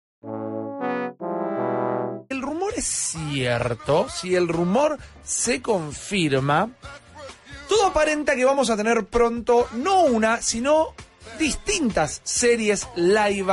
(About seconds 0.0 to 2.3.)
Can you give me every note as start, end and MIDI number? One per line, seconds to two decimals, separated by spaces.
0.25 0.67 45
0.25 1.04 61
0.80 1.07 49
0.80 1.07 54
0.80 1.07 59
1.21 1.47 53
1.21 2.17 55
1.21 2.17 56
1.21 2.17 64
1.58 2.19 47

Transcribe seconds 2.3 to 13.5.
el rumor es cierto, si el rumor se confirma, todo aparenta que vamos a tener pronto no una, sino distintas series live